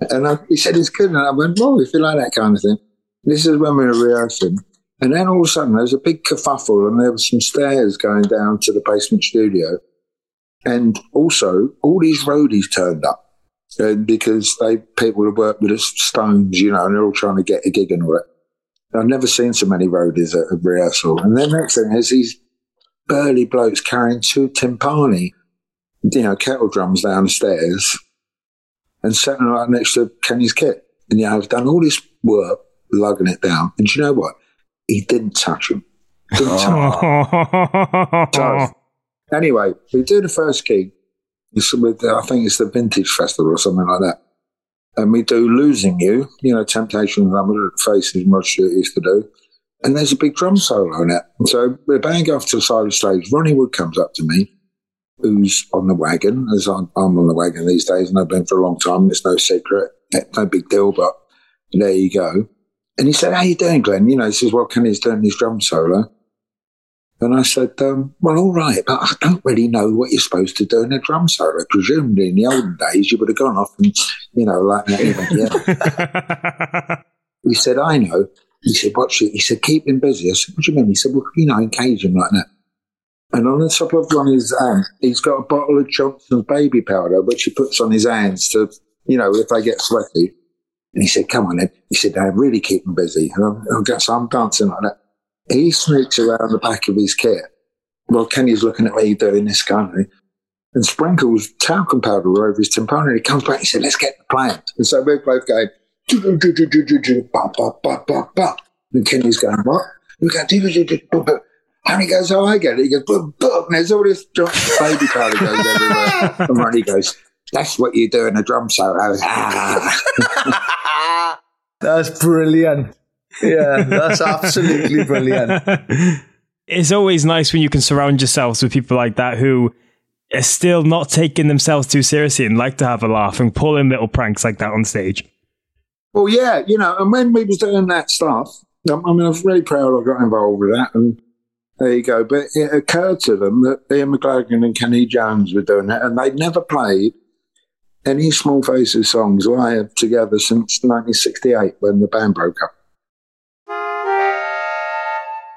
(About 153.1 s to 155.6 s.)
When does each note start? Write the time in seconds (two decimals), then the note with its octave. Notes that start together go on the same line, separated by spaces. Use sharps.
153.69 F4 G#4
154.04 G4 A#4
154.18 C#5 D#5 F5
154.42 A5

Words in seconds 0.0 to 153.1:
And I, he said, it's good. And I went, well, if you like that kind of thing. This is when we were rehearsing. And then all of a sudden, there was a big kerfuffle and there were some stairs going down to the basement studio. And also, all these roadies turned up. And because they people who work with us, Stones, you know, and they're all trying to get a gig and all that. I've never seen so many roadies at a rehearsal. And then next thing is these burly blokes carrying two timpani, you know, kettle drums down the stairs and sitting right next to Kenny's kit. And yeah, I've done all this work lugging it down. And you know what? He didn't touch him. Didn't oh. touch so, anyway, we do the first gig. It's with, I think it's the Vintage Festival or something like that Uh, and we do Losing You, you know, Temptation Number Faces Rod Stewart used to do. And there's a big drum solo in it. And so go off to the side of the stage. Ronnie Wood comes up to me, who's on the wagon, as I'm, I'm on the wagon these days, and I've been for a long time. It's no secret, no big deal, but there you go. And he said, How you doing, Glenn? You know, he says, Well, Kenny's doing his drum solo. And I said, um, well, all right, but I don't really know what you're supposed to do in a drum solo. Presumably in the olden days, you would have gone off and, you know, like that. Yeah. he said, I know. He said, watch it. He said, keep him busy. I said, what do you mean? He said, well, you know, engage him like that. And on the top of one of his hand, he's got a bottle of Johnson's baby powder, which he puts on his hands to, you know, if they get sweaty. And he said, come on then. He said, I really keep him busy. And I, I guess I'm dancing like that he snooks around the back of his kit. Well, Kenny's looking at me doing this kind of and sprinkles talcum powder over his timpani. He comes back and said, let's get the plan. And so we're both going. And Kenny's going, what? We go, and he goes, oh, I get it. He goes, boom, boom. And there's all this baby powder goes everywhere. and Ronnie goes, that's what you do in a drum solo. Ah. That's brilliant yeah, that's absolutely brilliant. It's always nice when you can surround yourselves with people like that who are still not taking themselves too seriously and like to have a laugh and pull in little pranks like that on stage. Well, yeah, you know, and when we was doing that stuff, I mean, I was really proud I got involved with that, and there you go. But it occurred to them that Ian McLagan and Kenny Jones were doing it, and they'd never played any Small Faces songs live together since 1968 when the band broke up.